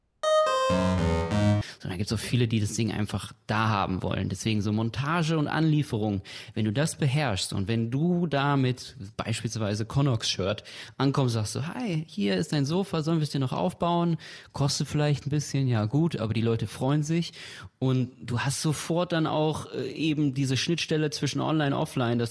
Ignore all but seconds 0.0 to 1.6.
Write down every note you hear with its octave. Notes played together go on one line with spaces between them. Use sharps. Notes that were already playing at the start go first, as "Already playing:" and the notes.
D#5
C5
F#2
E2
G#2